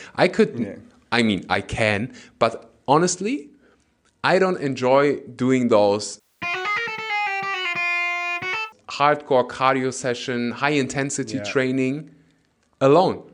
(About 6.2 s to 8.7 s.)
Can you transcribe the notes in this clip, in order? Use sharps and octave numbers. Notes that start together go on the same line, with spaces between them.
F4
F#4
G#4
A#4
A4
A4
G#4
G4
G4
F#4
F4
F4
F#4
A4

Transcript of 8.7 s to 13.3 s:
hardcore cardio session, high intensity yeah. training alone.